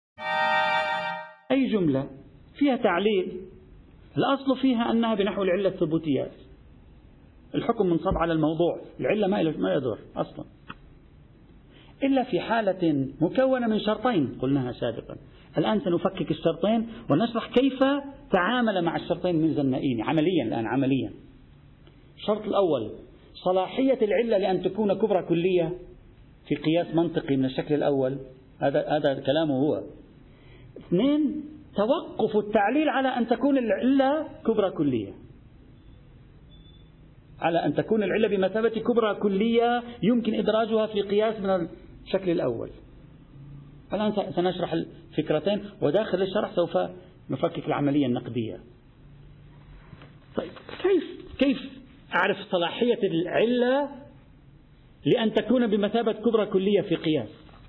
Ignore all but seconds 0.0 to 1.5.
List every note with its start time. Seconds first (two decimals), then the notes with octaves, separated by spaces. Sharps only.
0.21 D#5 G5 A5 A#5 D6 F6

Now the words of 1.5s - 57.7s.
أي جملة فيها تعليل؟ الأصل فيها أنها بنحو العلة الثبوتية الحكم منصب على الموضوع. العلة ما يدور أصلا. إلا في حالة مكونة من شرطين قلناها سابقا. الآن سنفكك الشرطين ونشرح كيف تعامل مع الشرطين من زنائين عمليا الآن عمليا. الشرط الأول صلاحية العلة لأن تكون كبرى كلية في قياس منطقي من الشكل الأول. هذا هذا كلامه هو. اثنين توقف التعليل على أن تكون العلة كبرى كلية. على أن تكون العلة بمثابة كبرى كلية يمكن إدراجها في قياس من الشكل الأول. الآن سنشرح الفكرتين وداخل الشرح سوف نفكك العملية النقدية. طيب كيف كيف أعرف صلاحية العلة لأن تكون بمثابة كبرى كلية في قياس؟